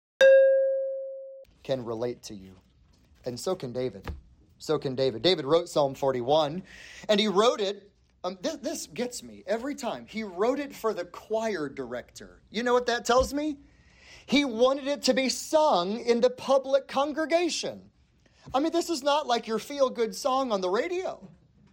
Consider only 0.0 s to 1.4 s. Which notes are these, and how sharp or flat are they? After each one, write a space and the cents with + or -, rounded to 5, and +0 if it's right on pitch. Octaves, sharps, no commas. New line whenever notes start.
C5 +45